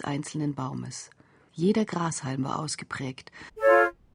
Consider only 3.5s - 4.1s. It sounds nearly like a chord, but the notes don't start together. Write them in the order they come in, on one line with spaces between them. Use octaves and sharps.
A4 C#5 F4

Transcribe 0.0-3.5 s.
einzelnen Baumes. Jeder Grashalm war ausgeprägt